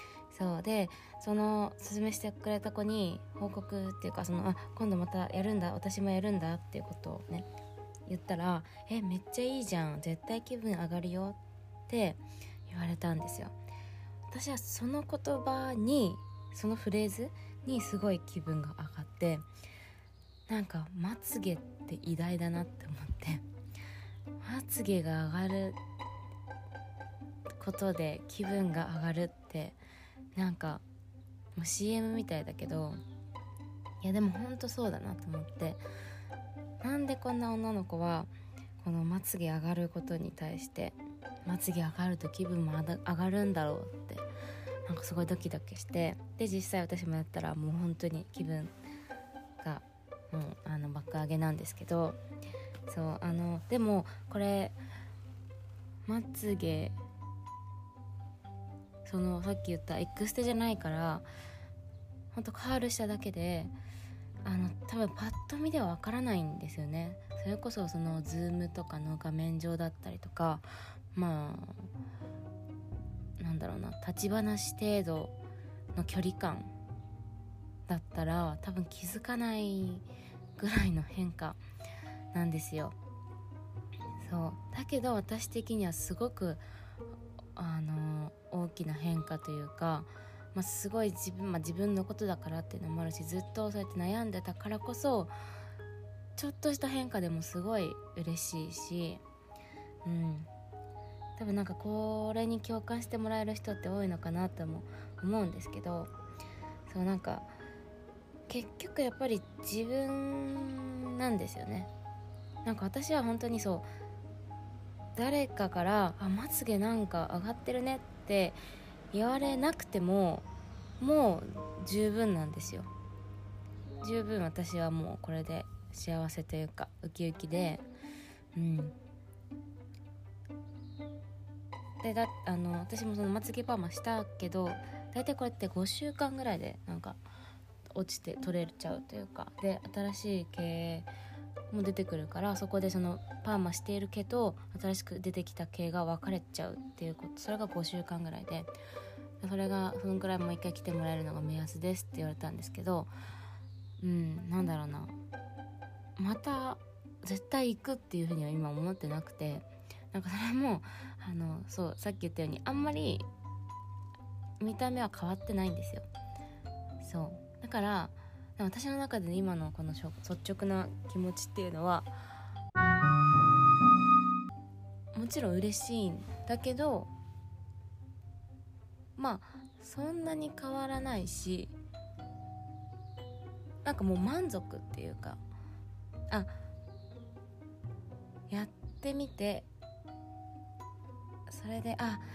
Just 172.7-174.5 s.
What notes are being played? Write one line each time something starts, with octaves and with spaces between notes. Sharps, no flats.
A#1 F2 F#4
D3 D4 D#6
A1 C3 D#3
F#3 B3 C#4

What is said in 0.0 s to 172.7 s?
そう。でその勧めしてくれた子に報告っていうかそのあ今度またやるんだ私もやるんだっていうことをね言ったら「えめっちゃいいじゃん絶対気分上がるよ」って言われたんですよ。私はその言葉にそのフレーズにすごい気分が上がってなんかまつげって偉大だなって思ってまつげが上がることで気分が上がるってなんか もう CM みたいだけど いやでもほんとそうだなと思ってなんでこんな女の子はこのまつげ上がることに対してまつげ上がると気分も上がるんだろうってなんかすごいドキドキしてで実際私もやったらもう本当に気分がもうあの爆上げなんですけどそうあのでもこれまつげそのさっき言ったエクステじゃないからほんとカールしただけであの多分パッと見ではわからないんですよね。それこそそのズームとかの画面上だったりとかまあだろうな立ち話程度の距離感だったら多分気づかないぐらいの変化なんですよ。そう。だけど私的にはすごくあの大きな変化というか、まあ、すごい自分,、まあ、自分のことだからっていうのもあるしずっとそうやって悩んでたからこそちょっとした変化でもすごい嬉しいしうん。多分なんかこれに共感してもらえる人って多いのかなとも思うんですけどそうなんか結局やっぱり自分なんですよね。なんか私は本当にそう誰かから「あまつげなんか上がってるね」って言われなくてももう十分なんですよ。十分私はもうこれで幸せというかウキウキで。うん。でだあの私もそのまつげパーマしたけど 大体これって5週間ぐらいでなんか 落ちて取れちゃうというか。で新しい毛も出てくるからそこでそのパーマしている毛と新しく出てきた毛が分かれちゃうっていうこと。それが5週間ぐらいで それがそのくらいもう一回来てもらえるのが目安ですって言われたんですけどうんなんだろうな。また絶対行くっていうふうには今思ってなくて。なんかそれもあのそうさっき言ったようにあんまり見た目は変わってないんですよ。そう。だから私の中で今のこの率直な気持ちっていうのは